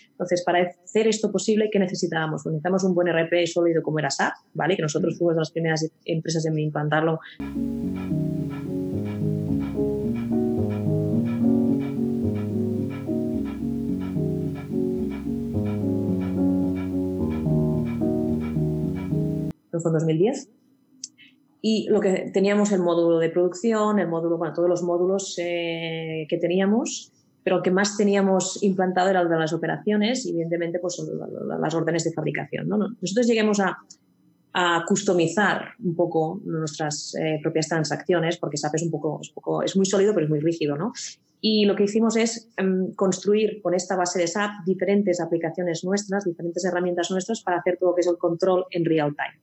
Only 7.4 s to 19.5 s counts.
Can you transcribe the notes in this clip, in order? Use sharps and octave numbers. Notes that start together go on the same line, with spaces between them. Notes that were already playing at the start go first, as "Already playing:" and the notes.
Already playing: C#2
C#3 A#3 C#4
F#2
D#3 F#3 D#4
C#3
F#3 C#4
G#2
D#3 G#3 D#4
C#2
C#3 G#3
A#2
A#3 D#4 F#4
G#2
D#3 G#3
A#2
A#3 C#4 F#4
C#3
A#3 F#4
G#2
F#3 A#3
C#3
A#3 D#4 F#4
C#2
C#3 A#3
F#2
D#3 G#3 F#4
C#3
F#3 A#3 C#4 F#4
C#2
C#3 A#3
G#2
F#3 C#4
F#2
F#3 C#4 F#4
F#2
F#3 C#4
D#2
D#3 F#3 A#3
A#2
F#3 A#3 D#4 F#4
D#2
D#3 A#3 F#4
F#2
D#3 G#3